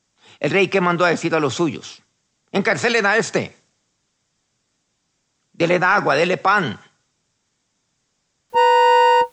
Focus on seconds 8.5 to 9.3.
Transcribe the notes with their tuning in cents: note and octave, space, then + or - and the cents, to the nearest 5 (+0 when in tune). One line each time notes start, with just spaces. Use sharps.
B4 +0 A#5 +0